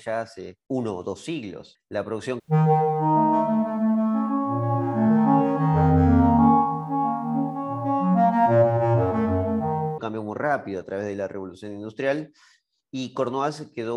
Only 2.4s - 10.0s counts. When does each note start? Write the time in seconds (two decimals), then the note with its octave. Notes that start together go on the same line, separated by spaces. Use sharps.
2.51 D#3
2.67 D#3
2.82 D#3
2.99 D#4
3.16 A3
3.31 A3
3.47 A3
3.63 A3
3.79 A3
3.96 A3
4.12 C#4
4.27 C#4
4.44 A#2
4.60 C#4
4.76 A#2
4.92 A3
5.08 D#3
5.24 C#4
5.41 D#3
5.57 D#3
5.73 F2
5.89 F2
6.05 A#3
6.21 D#3
6.36 C#4
6.53 D#3
6.69 D#3
6.85 C#4
7.01 A#3
7.17 D#3
7.34 C#4
7.50 C#4
7.66 A#2
7.83 C#4
7.98 F#3
8.15 A#3
8.30 A#3
8.46 A#2
8.63 A#2
8.78 A#2
8.95 F#2
9.11 A3
9.26 F#2
9.43 A3
9.60 D#3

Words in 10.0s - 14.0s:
cambió muy rápido a través de la revolución industrial y Cornwall se quedó